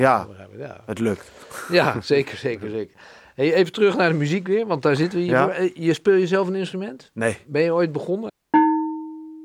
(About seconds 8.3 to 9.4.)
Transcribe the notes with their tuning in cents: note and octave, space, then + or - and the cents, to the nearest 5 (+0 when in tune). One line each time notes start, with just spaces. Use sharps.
D#4 +25